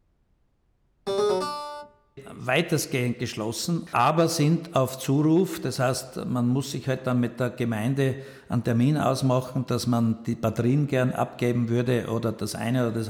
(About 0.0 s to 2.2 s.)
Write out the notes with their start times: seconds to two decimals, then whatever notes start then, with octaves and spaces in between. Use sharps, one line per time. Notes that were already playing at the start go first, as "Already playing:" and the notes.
1.07 G3
1.18 G#3
1.29 F#3
1.41 D4